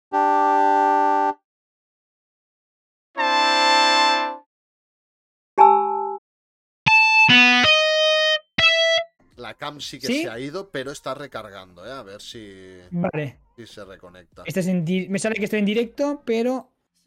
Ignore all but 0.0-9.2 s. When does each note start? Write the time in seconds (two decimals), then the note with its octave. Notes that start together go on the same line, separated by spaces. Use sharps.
0.13 D4 G4
3.18 C4 D4 E4 C5 A5
5.58 G4 G#5 A5 B5 E6
6.88 A5
7.29 B3
7.65 D#5
8.59 E5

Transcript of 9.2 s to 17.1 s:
la cam sí que ¿Sí? se ha ido, pero está recargando, ¿eh? A ver si, vale. si se reconecta. Este es en me sale que estoy en directo, pero.